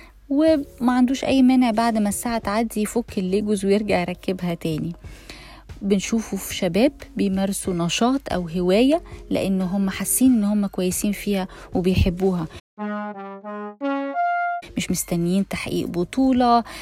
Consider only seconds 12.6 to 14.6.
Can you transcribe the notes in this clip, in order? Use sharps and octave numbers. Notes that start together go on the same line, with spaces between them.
G#3
G3
G#3
C#4
F5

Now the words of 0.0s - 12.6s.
وما عندوش أي مانع بعد ما الساعة تعدي يفك الليجوز ويرجع يركبها تاني. بنشوفه في شباب بيمارسوا نشاط أو هواية لأن هم حاسين إن هم كويسين فيها وبيحبوها.